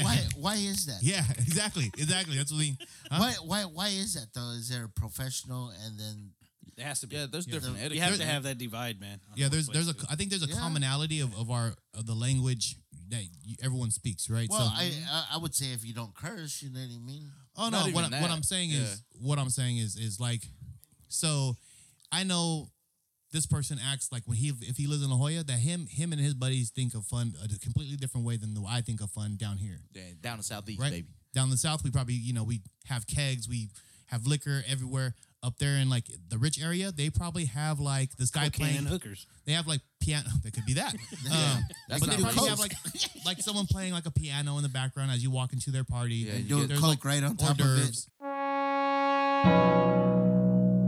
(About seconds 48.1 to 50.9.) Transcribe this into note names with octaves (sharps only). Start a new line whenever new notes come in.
C#4
B1 F3 F#3 D#4 B4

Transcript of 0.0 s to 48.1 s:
why? Why is that? Yeah, exactly, exactly. That's what we. Huh? Why? Why? Why is that though? Is there a professional and then? It has to be. Yeah, there's different you etiquette. have to have that divide, man. Yeah, there's there's a places. I think there's a Yeah. commonality of, of our of the language that you, everyone speaks, right? Well, so, I I I would say if you don't curse, you know what I mean. Oh no, what, I, what I'm saying Yeah. is what I'm saying is is like, so I know this person acts like when he if he lives in La Jolla that him him and his buddies think of fun a completely different way than the way I think of fun down here, Yeah, down the southeast, right? baby. Down the south, we probably you know we have kegs, we have liquor everywhere. Up there in like the rich area, they probably have like this guy Cocaine playing and hookers. They have like piano. That could be that. Um, That's but they probably coke. have like like someone playing like a piano in the background as you walk into their party. Yeah, you Do get- a coke right on top of d'oeuvres.